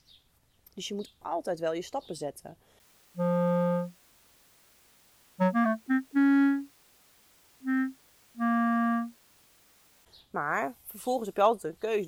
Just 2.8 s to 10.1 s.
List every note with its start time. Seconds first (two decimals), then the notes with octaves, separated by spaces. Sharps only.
3.17 F3
5.40 F#3
5.54 A#3
5.65 A3
5.90 C4
6.15 C#4
7.63 C4
8.37 A#3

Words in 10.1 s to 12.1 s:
Maar vervolgens heb je altijd een keuze.